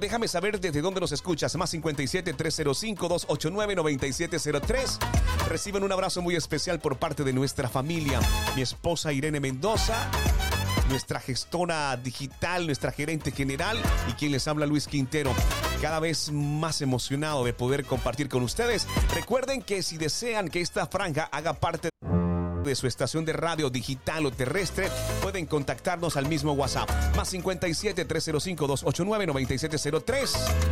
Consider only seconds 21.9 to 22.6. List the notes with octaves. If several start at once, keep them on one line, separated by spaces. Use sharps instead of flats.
F2